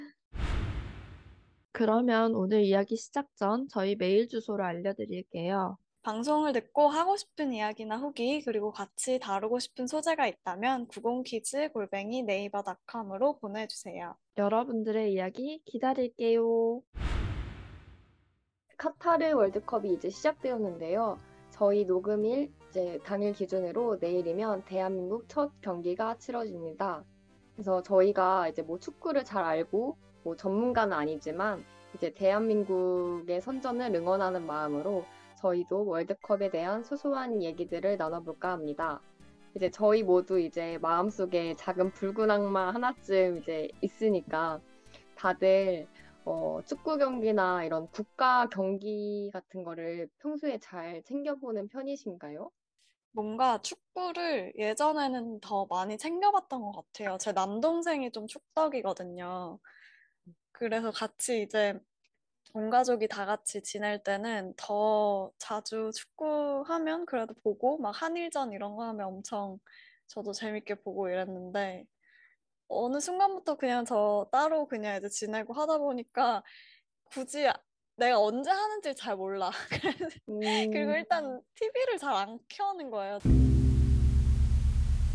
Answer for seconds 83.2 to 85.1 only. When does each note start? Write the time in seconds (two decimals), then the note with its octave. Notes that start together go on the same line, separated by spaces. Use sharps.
83.25 D1 C2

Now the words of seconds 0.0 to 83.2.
그러면 오늘 이야기 시작 전 저희 메일 주소를 알려드릴게요. 방송을 듣고 하고 싶은 이야기나 후기, 그리고 같이 다루고 싶은 소재가 있다면 90키즈 골뱅이 네이버닷컴으로 보내주세요. 여러분들의 이야기 기다릴게요. 카타르 월드컵이 이제 시작되었는데요. 저희 녹음일 이제 당일 기준으로 내일이면 대한민국 첫 경기가 치러집니다. 그래서 저희가 이제 뭐 축구를 잘 알고 뭐 전문가는 아니지만 이제 대한민국의 선전을 응원하는 마음으로 저희도 월드컵에 대한 소소한 얘기들을 나눠볼까 합니다. 이제 저희 모두 이제 마음속에 작은 붉은 악마 하나쯤 이제 있으니까 다들 어, 축구 경기나 이런 국가 경기 같은 거를 평소에 잘 챙겨보는 편이신가요? 뭔가 축구를 예전에는 더 많이 챙겨봤던 것 같아요. 제 남동생이 좀 축덕이거든요. 그래서 같이 이제 온 가족이 다 같이 지낼 때는 더 자주 축구하면 그래도 보고 막 한일전 이런 거 하면 엄청 저도 재밌게 보고 이랬는데 어느 순간부터 그냥 저 따로 그냥 이제 지내고 하다 보니까 굳이 내가 언제 하는지 잘 몰라. 그리고 음, 일단 TV를 잘 안 켜는 거예요.